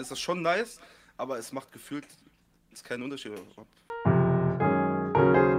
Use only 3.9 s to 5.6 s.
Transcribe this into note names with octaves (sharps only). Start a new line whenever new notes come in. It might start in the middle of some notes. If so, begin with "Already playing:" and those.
Already playing: A#4
F#1 F2 C3
F#2 D#3 G#3 C#4 G#4
D#2 C#3 F#3 C#4 A#4
G#4 C5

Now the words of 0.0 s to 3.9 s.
ist das schon nice. Aber es macht gefühlt ist kein Unterschied, ob